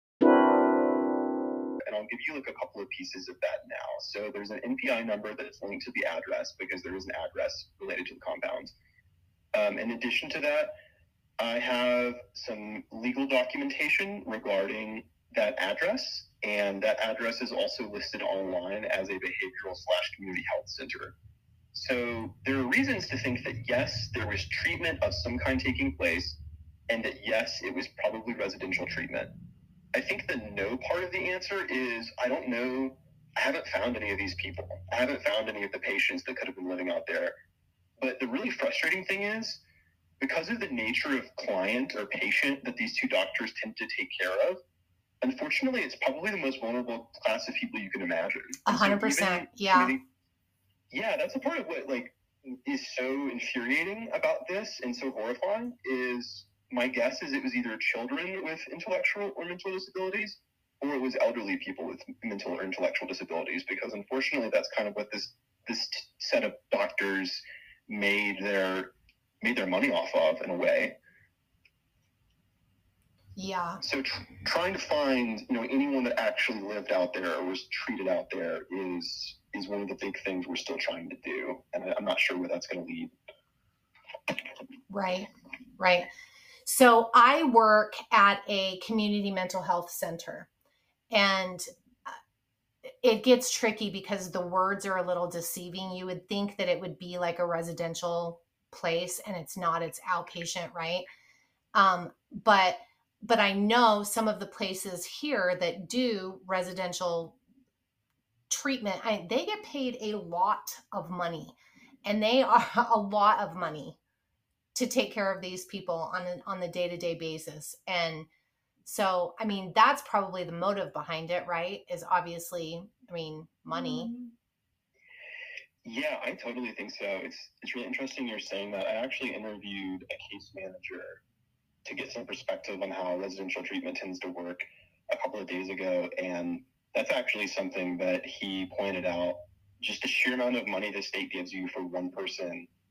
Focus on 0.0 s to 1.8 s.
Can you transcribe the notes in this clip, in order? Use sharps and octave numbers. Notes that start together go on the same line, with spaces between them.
C4 D4 E4 F#4 A#4 B4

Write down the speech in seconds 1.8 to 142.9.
And I'll give you like a couple of pieces of that now. So there's an NPI number that is linked to the address because there is an address related to the compound. Um, in addition to that, I have some legal documentation regarding that address. And that address is also listed online as a behavioral slash community health center. So there are reasons to think that yes, there was treatment of some kind taking place and that yes, it was probably residential treatment. I think the no part of the answer is I don't know. I haven't found any of these people. I haven't found any of the patients that could have been living out there. But the really frustrating thing is because of the nature of client or patient that these two doctors tend to take care of, unfortunately, it's probably the most vulnerable class of people you can imagine. A hundred percent. Yeah. yeah, that's a part of what like is so infuriating about this and so horrifying is my guess is it was either children with intellectual or mental disabilities or it was elderly people with mental or intellectual disabilities because unfortunately that's kind of what this this set of doctors made their made their money off of in a way. Yeah. So tr- trying to find you know anyone that actually lived out there or was treated out there is is one of the big things we're still trying to do and i'm not sure where that's going to lead. Right. Right so I work at a community mental health center and uh, it gets tricky because the words are a little deceiving. You would think that it would be like a residential place and it's not, it's outpatient, right? Um, but but I know some of the places here that do residential treatment, I, they get paid a lot of money, and they are a lot of money to take care of these people on an, on the day to day basis. And so, I mean, that's probably the motive behind it, right? Is obviously, I mean, money. Mhm. Yeah, I totally think so. It's it's really interesting you're saying that. I actually interviewed a case manager to get some perspective on how residential treatment tends to work a couple of days ago, and that's actually something that he pointed out. Just the sheer amount of money the state gives you for one person